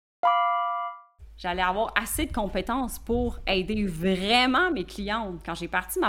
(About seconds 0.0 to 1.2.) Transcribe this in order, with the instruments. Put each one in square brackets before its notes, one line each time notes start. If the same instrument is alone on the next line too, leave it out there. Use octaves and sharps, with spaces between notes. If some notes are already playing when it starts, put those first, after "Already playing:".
[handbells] F5 B5 D6